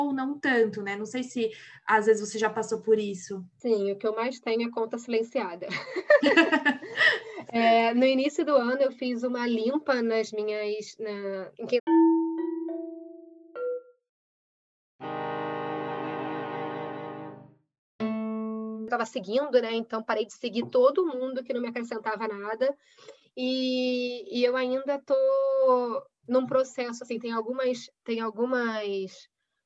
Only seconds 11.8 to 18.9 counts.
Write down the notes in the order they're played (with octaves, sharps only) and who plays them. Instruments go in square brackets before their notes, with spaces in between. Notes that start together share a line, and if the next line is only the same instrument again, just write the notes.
[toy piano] E4
F4
E5
B4
[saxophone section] G#2 C3 D#3 D4 D#4
[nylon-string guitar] A3